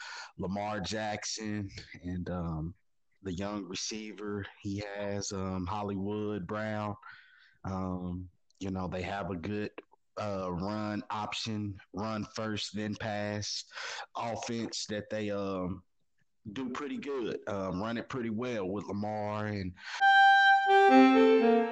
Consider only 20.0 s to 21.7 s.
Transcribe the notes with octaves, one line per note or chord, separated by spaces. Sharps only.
G5
G4
C4
A4
A#3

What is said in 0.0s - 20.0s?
Lamar Jackson and um, the young receiver he has, um, Hollywood Brown. Um, you know, they have a good uh, run option, run first, then pass offense that they um, do pretty good, um, run it pretty well with Lamar and,